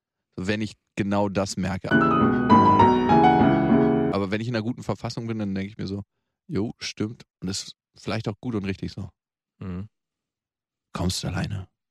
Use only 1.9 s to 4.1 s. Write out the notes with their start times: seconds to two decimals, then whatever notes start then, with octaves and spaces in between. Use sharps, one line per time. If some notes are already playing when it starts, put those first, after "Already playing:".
1.91 D#2 C#3 E3 F#6
2.01 E6
2.11 D#6
2.20 C#2 B2
2.49 G#1 F#2 D#3 B5
2.65 B5
2.79 B1 B2 A#5
3.09 D#2 C#3 E3 G#5
3.23 F#5
3.39 C#2 C#3 E3
3.69 D#2 C#3 E3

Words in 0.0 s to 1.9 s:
Wenn ich genau das merke.